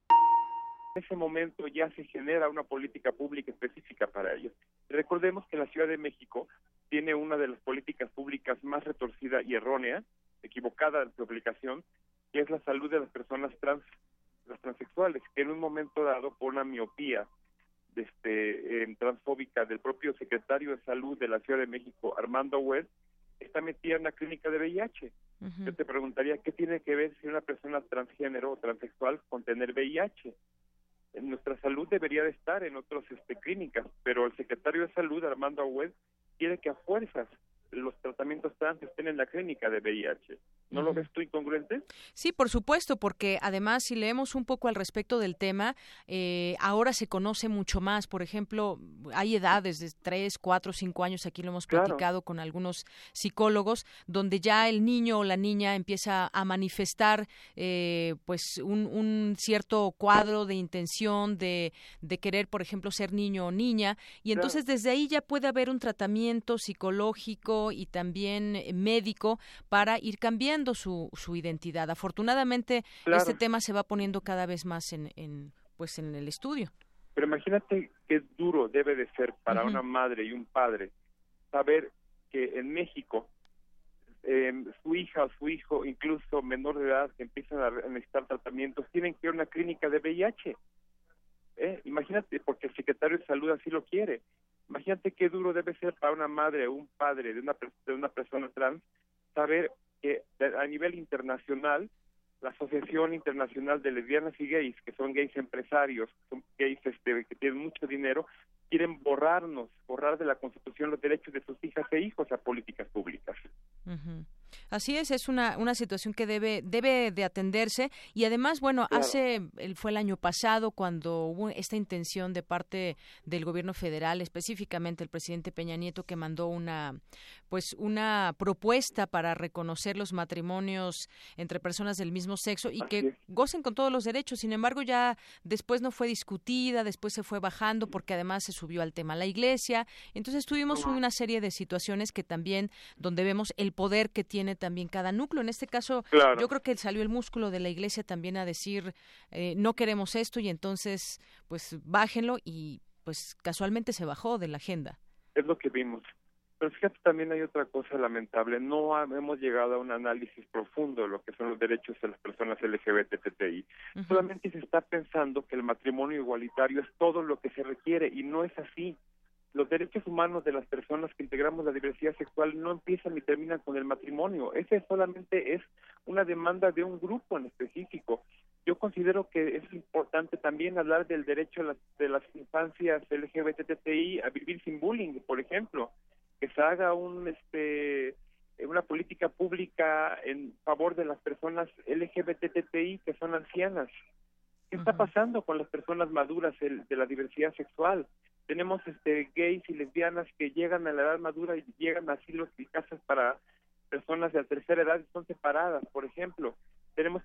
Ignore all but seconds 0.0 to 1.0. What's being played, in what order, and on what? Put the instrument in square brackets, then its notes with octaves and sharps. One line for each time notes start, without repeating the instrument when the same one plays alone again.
[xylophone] A#5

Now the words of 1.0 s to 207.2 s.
ese momento ya se genera una política pública específica para ellos. Recordemos que la Ciudad de México tiene una de las políticas públicas más retorcida y errónea, equivocada de su aplicación, que es la salud de las personas trans, las transexuales, que en un momento dado por una miopía este, transfóbica del propio secretario de Salud de la Ciudad de México, Armando West, está metida en la clínica de VIH. Yo te preguntaría, ¿qué tiene que ver si una persona transgénero o transexual con tener VIH? En nuestra salud debería de estar en otras este, clínicas, pero el secretario de Salud, Armando West, quiere que a fuerzas los tratamientos trans estén en la clínica de VIH. ¿No lo ves tú incongruente? Sí, por supuesto, porque además si leemos un poco al respecto del tema, eh, ahora se conoce mucho más. Por ejemplo, hay edades de 3, 4, 5 años, aquí lo hemos platicado con algunos psicólogos, donde ya el niño o la niña empieza a manifestar eh, pues un, cierto cuadro de intención de, de, querer, por ejemplo, ser niño o niña, y entonces desde ahí ya puede haber un tratamiento psicológico y también médico para ir cambiando su, su identidad. Afortunadamente, este tema se va poniendo cada vez más en, en, pues en el estudio. Pero imagínate qué duro debe de ser para una madre y un padre saber que en México em, su hija o su hijo, incluso menor de edad, que empiezan a necesitar tratamientos, tienen que ir a una clínica de VIH. ¿Eh? Imagínate, porque el secretario de salud así lo quiere. Imagínate qué duro debe ser para una madre o un padre de una, de una persona trans saber que a nivel internacional la Asociación Internacional de Lesbianas y Gays, que son gays empresarios, son gays este, que tienen mucho dinero, quieren borrarnos, borrar de la Constitución los derechos de sus hijas e hijos a políticas públicas. Así es, es una, una situación que debe, debe de atenderse y además, bueno, hace, fue el año pasado cuando hubo esta intención de parte del gobierno federal, específicamente el presidente Peña Nieto, que mandó una, pues, una propuesta para reconocer los matrimonios entre personas del mismo sexo y que gocen con todos los derechos. Sin embargo, ya después no fue discutida, después se fue bajando porque además se subió al tema la iglesia. Entonces tuvimos una serie de situaciones que también, donde vemos el poder que tiene también cada núcleo. En este caso, yo creo que salió el músculo de la Iglesia también a decir eh, no queremos esto y entonces, pues bájenlo y pues casualmente se bajó de la agenda. Es lo que vimos. Pero fíjate, también hay otra cosa lamentable. No hemos llegado a un análisis profundo de lo que son los derechos de las personas LGBTTI. Solamente se está pensando que el matrimonio igualitario es todo lo que se requiere y no es así los derechos humanos de las personas que integramos la diversidad sexual no empiezan ni terminan con el matrimonio. Ese solamente es una demanda de un grupo en específico. Yo considero que es importante también hablar del derecho de las, de las infancias LGBTTI a vivir sin bullying, por ejemplo, que se haga un este una política pública en favor de las personas LGBTTI que son ancianas. ¿Qué está pasando con las personas maduras de la diversidad sexual? tenemos este gays y lesbianas que llegan a la edad madura y llegan a asilos y casas para personas de la tercera edad y son separadas, por ejemplo. Tenemos